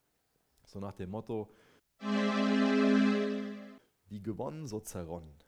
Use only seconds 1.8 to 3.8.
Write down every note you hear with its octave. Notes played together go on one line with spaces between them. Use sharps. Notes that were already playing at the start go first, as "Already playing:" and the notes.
G#3 C4 G#4 C5 D5 E5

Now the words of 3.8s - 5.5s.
wie gewonnen, so zerronnen.